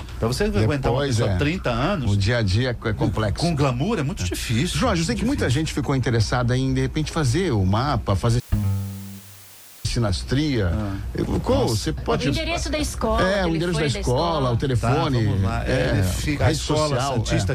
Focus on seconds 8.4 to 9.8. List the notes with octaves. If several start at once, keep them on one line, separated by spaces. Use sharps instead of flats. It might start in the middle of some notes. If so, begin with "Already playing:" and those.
G#2
G2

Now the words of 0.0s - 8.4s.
Pra você aguentar uma Depois, pessoa é. 30 anos, o dia a dia é complexo. com glamour é muito difícil. Jorge, eu sei que muita gente ficou interessada em, de repente, fazer o mapa, fazer